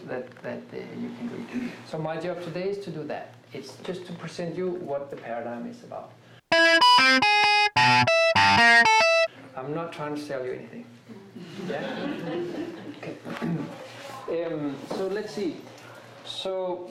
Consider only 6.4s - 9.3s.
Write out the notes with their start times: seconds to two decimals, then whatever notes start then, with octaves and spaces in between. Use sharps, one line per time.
6.52 E4
6.81 B4
6.99 C4
7.22 G#4
7.44 G#4
7.77 B2
8.08 E5
8.36 G2
8.58 A#3
8.85 A4
9.00 E5